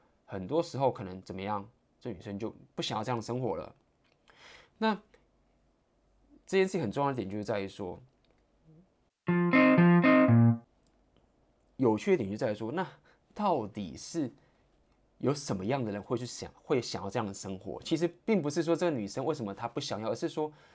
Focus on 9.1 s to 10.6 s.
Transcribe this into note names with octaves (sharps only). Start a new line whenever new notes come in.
F3
C4 D#4
F3
C4 D#4
A#2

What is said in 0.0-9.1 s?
很多时候可能怎么样？这女生就不想要这样生活了。那这件事情很重要的点就是在于说，